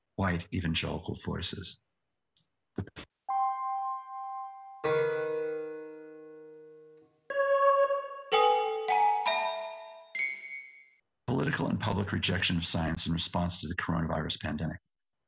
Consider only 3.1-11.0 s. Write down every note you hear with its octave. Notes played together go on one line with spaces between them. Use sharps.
G5 C6
D#3 B4
C#5
A4 B4 G5 G#5 D#6
F#5 G#5 A#5
E5 A5 B5
C7 C#7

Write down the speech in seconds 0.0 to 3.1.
white evangelical forces. The